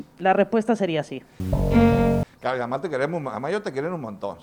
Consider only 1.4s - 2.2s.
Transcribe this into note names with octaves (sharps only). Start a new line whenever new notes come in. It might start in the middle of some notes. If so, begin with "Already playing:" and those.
Already playing: F#2
F#1
F#2 A#3
F#1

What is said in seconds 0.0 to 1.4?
la respuesta sería sí.